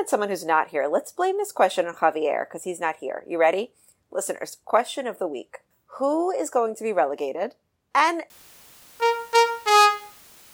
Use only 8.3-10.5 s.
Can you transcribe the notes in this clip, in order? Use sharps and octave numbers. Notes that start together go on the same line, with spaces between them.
A#4
A#4
G#4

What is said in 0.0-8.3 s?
on someone who's not here. Let's blame this question on Javier because he's not here. You ready? Listeners, question of the week. Who is going to be relegated? And